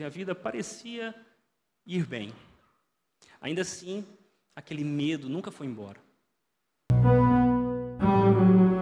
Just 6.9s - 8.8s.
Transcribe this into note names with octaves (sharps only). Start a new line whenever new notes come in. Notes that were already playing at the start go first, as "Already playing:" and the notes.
Already playing: B1 B2
B3
A1 A2 G3
F#3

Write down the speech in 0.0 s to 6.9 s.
e a vida parecia ir bem. Ainda assim, aquele medo nunca foi embora.